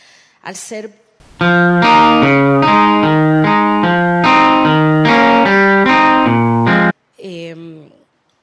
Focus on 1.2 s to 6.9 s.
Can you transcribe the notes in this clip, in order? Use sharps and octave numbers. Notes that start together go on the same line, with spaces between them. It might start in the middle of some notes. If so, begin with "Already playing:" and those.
F3
A#3 D#4
C#3
G#3 D#4
D#3
G#3 D#4
F3
C4 D#4
D#3
A#3 C#4
G3
C4 D#4
A#2
F3 G#3 C4